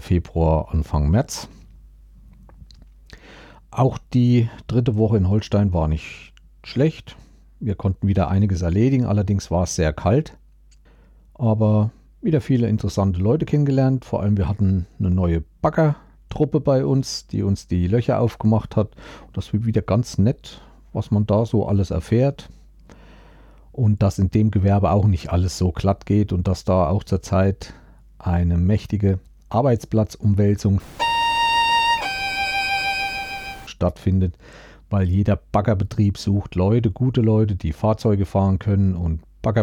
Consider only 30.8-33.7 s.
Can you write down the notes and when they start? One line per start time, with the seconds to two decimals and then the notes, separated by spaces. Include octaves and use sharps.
31.00 A#5
32.00 G5 D#7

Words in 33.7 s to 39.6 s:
stattfindet, weil jeder Baggerbetrieb sucht Leute, gute Leute, die Fahrzeuge fahren können und Bagger